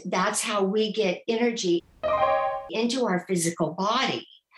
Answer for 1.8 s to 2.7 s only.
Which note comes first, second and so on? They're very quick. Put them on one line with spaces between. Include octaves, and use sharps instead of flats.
D#5 D6 C6 G5 C#5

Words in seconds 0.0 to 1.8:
that's how we get energy